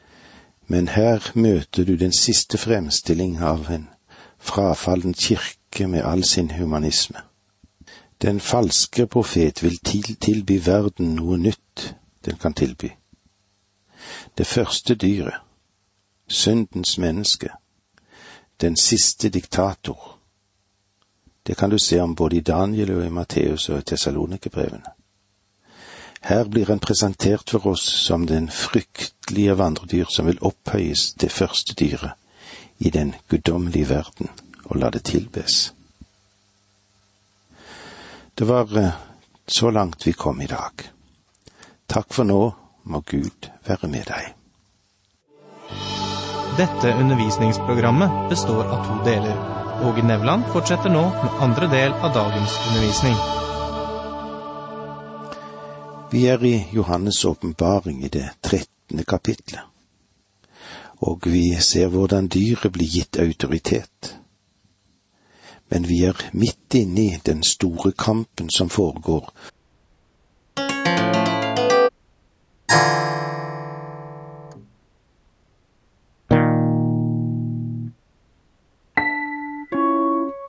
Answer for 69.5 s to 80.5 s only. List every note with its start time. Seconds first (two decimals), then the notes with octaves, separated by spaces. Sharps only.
70.57 C#4
70.69 C#5
70.85 F3
70.97 A2
71.13 A3
71.26 E4
71.42 F5
71.56 B3
71.70 G4
72.69 D3 E3 F4 G#5 A#5
76.31 A#2 D#3
78.97 D4 A5 B6
79.72 C#4 E4 F4 C#5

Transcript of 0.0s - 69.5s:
men her møter du den siste fremstilling av en frafallen kirke med all sin humanisme. Den falske profet vil tilby verden noe nytt den kan tilby. Det første dyret, syndens menneske, den siste diktator. Det kan du se om både i Daniel og i Matteus og i Tessalonikerbrevene. Her blir han presentert for oss som den fryktelige vandredyr som vil opphøyes til første dyret i den guddommelige verden og la det tilbes. Det var eh, Så langt vi kom i dag. Takk for nå, må Gud være med deg. Dette undervisningsprogrammet består av to deler. Åge Nevland fortsetter nå med andre del av dagens undervisning. Vi er i Johannes' åpenbaring i det trettende kapitlet, og vi ser hvordan dyret blir gitt autoritet men vi er midt inne i den store kampen som foregår,